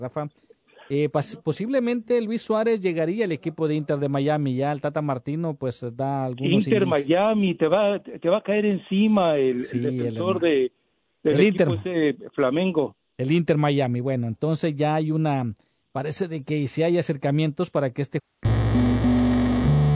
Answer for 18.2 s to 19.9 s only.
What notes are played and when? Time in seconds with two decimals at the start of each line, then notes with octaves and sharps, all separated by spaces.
18.45 B1 A2
18.74 B3
19.04 B3
19.64 D2 D3